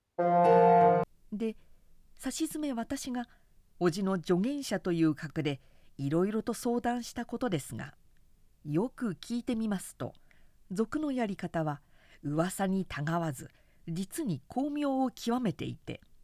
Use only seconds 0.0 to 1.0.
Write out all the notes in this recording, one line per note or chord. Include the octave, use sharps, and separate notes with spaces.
F3
A#4 F#5 A5
D#3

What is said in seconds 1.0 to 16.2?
でさしずめ私が叔父の助言者という格でいろいろと相談したことですがよく聞いてみますと賊のやり方は噂にたがわず実に巧妙を極めていて